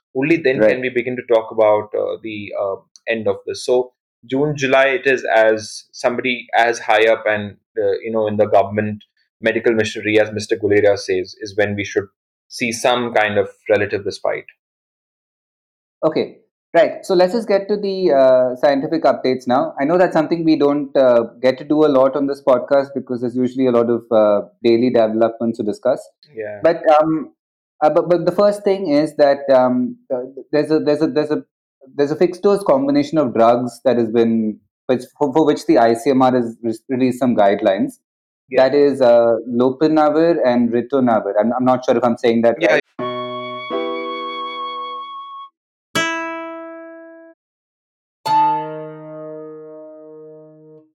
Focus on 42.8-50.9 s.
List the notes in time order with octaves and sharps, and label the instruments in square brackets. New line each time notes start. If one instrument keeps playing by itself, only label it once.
[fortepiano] B2 [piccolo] C#6
[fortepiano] B3 E4 G4
[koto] E4
[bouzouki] D#3 A5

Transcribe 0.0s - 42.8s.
only then right. can we begin to talk about uh, the uh, end of this so june july it is as somebody as high up and uh, you know in the government medical machinery, as Mr. Guleria says, is when we should see some kind of relative respite. Okay, right. So let's just get to the uh, scientific updates now. I know that's something we don't uh, get to do a lot on this podcast because there's usually a lot of uh, daily developments to discuss. Yeah. But um, uh, but, but the first thing is that um, there's a there's a there's a there's a fixed dose combination of drugs that has been which for, for which the ICMR has re- released some guidelines. Yeah. That is uh, lopinavir and ritonavir. I'm, I'm not sure if I'm saying that Yeah, right.